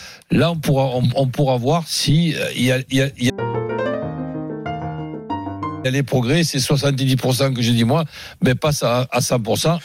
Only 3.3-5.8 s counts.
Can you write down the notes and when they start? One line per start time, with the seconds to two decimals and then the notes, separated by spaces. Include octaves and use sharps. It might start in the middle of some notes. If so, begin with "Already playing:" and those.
Already playing: G3
3.38 A#2 A#4
3.53 A#2 A4
3.69 A3 A#4
3.78 C5
3.85 C4 D5
3.93 D#5
4.02 D#2
4.18 C4
4.34 D#3
4.50 A3
4.66 D#2 F5
4.82 D#2
4.98 D#3
5.13 A3
5.30 G2 A#5
5.46 G2
5.62 D#3 C6